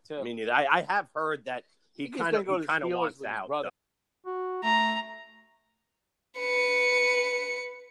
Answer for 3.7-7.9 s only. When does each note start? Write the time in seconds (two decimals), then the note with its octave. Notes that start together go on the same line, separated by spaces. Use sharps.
4.26 F#4
4.63 A3 A#5
6.39 B4 C#7